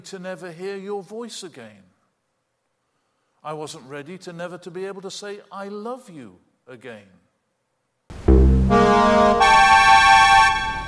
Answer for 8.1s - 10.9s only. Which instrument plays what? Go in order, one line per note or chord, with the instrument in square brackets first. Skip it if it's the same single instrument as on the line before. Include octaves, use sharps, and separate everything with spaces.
[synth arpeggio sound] C2
[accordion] G#3 A#3
G5 A5 C#6